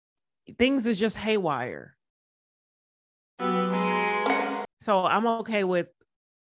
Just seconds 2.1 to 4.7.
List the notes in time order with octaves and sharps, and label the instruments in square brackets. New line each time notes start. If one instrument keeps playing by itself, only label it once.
[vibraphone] F#3 F#4 E6 [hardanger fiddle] B3 [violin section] G4 B4 C#7
[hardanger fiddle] G#3 [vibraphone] B4 A#5 [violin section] C6
[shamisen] C#4 F#5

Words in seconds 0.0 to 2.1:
things is just haywire.